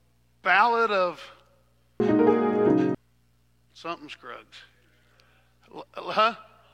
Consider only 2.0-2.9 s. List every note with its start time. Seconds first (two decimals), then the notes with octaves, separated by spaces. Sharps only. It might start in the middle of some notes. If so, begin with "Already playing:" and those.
Already playing: A#2 G#3 F#4
2.08 D#4
2.19 A#4
2.27 G#4
2.66 C#3 F#3 D#4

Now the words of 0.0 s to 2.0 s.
Ballad of